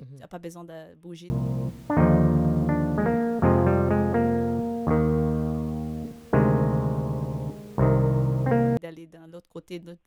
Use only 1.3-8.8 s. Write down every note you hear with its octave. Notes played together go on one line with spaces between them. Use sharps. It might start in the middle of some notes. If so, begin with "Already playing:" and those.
Already playing: C2 A#2 F3
D4
D#2 D3 F3 D#4
D4
G#3
A#3
F2 C3 F3 G#3
G3
G#3
A#3
D#2 D#3
D2 C3 D#3 G#3
C2 C3 D#3
C4
A#3